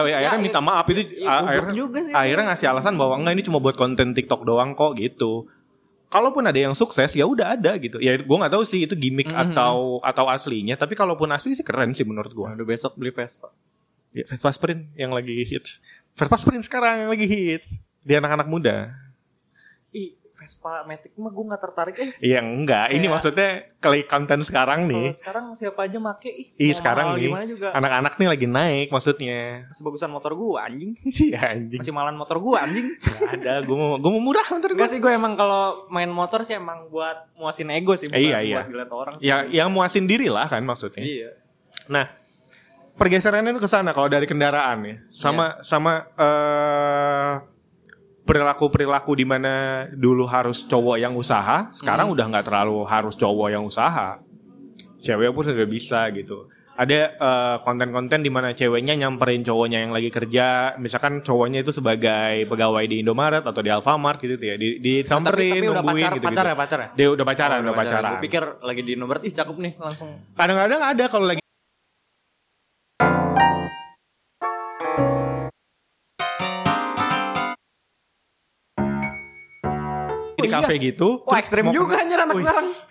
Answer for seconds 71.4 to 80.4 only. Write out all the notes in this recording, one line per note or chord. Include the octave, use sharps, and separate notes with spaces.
F2 D3 B3 F5
G5 A#5
F4 A4 C#5
D#3 E3
C2 C3 B3 C#4
F4 C5 D#5 F#5
F#3 D5 A#5
G#3 A#3 C4 D4 D#4 G4
B3 C4 D4 A4
G3 C4 G5
B3 F5 F#5
C#2
C#7
D2
A4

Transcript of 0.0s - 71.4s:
ya, akhirnya minta maaf itu ya, akhirnya, juga sih. akhirnya ngasih alasan bahwa enggak ini cuma buat konten TikTok doang kok gitu. Kalaupun ada yang sukses ya udah ada gitu. Ya gue nggak tahu sih itu gimmick Mhm. atau atau aslinya, tapi kalaupun asli sih keren sih menurut gue. Waduh besok beli Vespa. Ya, Vespa Sprint yang lagi hits. Vespa Sprint sekarang yang lagi hits di anak-anak muda. Vespa Matic mah gue nggak tertarik eh. Iya enggak, ini Kayak- maksudnya klik konten sekarang Kalau nih. sekarang siapa aja make ih. Mau sekarang nih juga. anak-anak nih lagi naik maksudnya. Masih bagusan motor gua anjing. Sih anjing. Masih malan motor gua anjing. Nggak ada, gue mau gue mau murah ntar gue. Enggak sih gue emang kalau main motor sih emang buat muasin ego sih bukan Iya, iya. buat dilihat orang sih. Ya yang muasin diri lah kan maksudnya. Iya. Nah, pergeserannya itu ke sana kalau dari kendaraan ya. Sama sama eh perilaku-perilaku di mana dulu harus cowok yang usaha, sekarang Hmm. udah nggak terlalu harus cowok yang usaha. Cewek pun sudah bisa gitu. Ada eh, konten-konten di mana ceweknya nyamperin cowoknya yang lagi kerja, misalkan cowoknya itu sebagai pegawai di Indomaret atau di Alfamart gitu ya, di disamperin, tapi, tapi udah nungguin pacar, gitu, pacar ya pacar ya? Dia udah pacaran, Oh, udah pacaran. Gue pikir lagi di nomor ih cakep nih langsung. Kadang-kadang ada kalau lagi